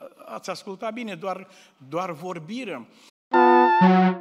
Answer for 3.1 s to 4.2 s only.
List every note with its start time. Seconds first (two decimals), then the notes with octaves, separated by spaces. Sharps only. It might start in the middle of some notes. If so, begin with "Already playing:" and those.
3.34 B3 F4 A5
3.81 F#3 F#5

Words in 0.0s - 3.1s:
Ați ascultat bine, doar, doar vorbire.